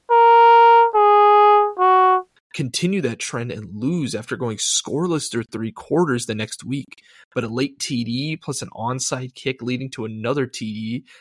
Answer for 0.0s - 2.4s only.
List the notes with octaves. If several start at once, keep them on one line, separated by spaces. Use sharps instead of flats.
A#4
G#4
F#4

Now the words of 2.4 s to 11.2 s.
continue that trend and lose after going scoreless through three quarters the next week. But a late TD plus an onside kick leading to another TD